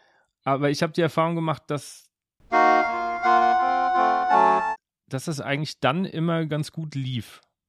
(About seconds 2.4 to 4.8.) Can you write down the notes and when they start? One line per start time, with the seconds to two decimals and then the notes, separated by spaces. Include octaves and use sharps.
2.52 A#3 D#4 F#4 F5
2.88 A#3 F4
3.23 A#3 F4 F#5
3.41 F#5
3.58 C4 F4
3.94 A3 C4 F4
4.30 F#3 A3 C#4 A5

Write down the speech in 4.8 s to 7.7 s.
dass es eigentlich dann immer ganz gut lief.